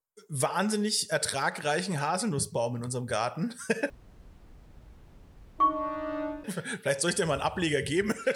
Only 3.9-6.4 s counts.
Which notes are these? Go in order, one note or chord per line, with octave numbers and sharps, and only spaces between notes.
D4 D#4 C#6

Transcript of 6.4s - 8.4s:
Vielleicht soll ich dir mal einen Ableger geben.